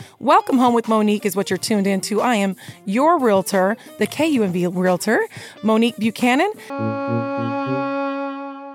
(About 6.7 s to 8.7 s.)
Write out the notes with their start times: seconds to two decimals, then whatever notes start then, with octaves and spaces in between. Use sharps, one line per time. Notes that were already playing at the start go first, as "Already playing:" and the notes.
Already playing: C#4
6.78 A2
7.08 A#2
7.37 A#2
7.66 C3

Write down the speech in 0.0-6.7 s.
Welcome Home with Monique is what you're tuned into. I am your realtor, the KUNV realtor, Monique Buchanan,